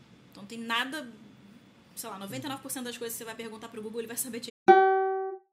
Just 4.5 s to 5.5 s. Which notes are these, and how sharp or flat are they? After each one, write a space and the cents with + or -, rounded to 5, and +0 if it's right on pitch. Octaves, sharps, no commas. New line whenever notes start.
G4 -40